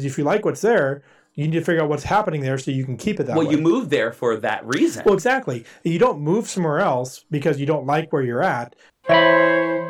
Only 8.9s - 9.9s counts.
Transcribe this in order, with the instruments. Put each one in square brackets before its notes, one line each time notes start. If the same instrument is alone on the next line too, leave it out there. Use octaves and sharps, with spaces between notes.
[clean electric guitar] E3 G5 B5 [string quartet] C5 [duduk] C#5 [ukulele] E5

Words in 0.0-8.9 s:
if you like what's there you need to figure out what's happening there so you can keep it that well, way Well, you move there for that reason. well, exactly. You don't move somewhere else because you don't like where you're at,